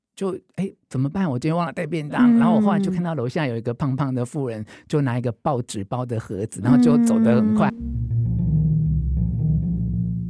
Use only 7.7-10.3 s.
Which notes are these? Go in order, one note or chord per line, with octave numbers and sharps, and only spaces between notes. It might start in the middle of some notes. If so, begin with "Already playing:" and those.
Already playing: A#3
C2
A#2
A#2
C2 F3
C2 F3
D#3
A#2
A#2
C2
C2
A#2 F3
A#2
D#3
C2
C2 F3
A#2
A#2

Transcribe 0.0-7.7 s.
就哎，怎么办？我今天忘了带便当。嗯、然后我后来就看到楼下有一个胖胖的妇人，就拿一个报纸包的盒子，然后就走得很快。